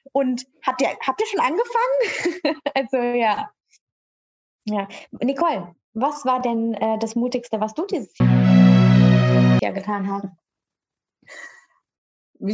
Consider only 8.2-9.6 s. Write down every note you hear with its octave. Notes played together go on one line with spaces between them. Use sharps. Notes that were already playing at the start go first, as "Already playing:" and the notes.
Already playing: B2 F#3
E5
B2 F#3 D#5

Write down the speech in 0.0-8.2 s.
Und habt ihr, habt ihr schon angefangen? also ja. Ja, Nicole, was war denn äh, das Mutigste, was du dieses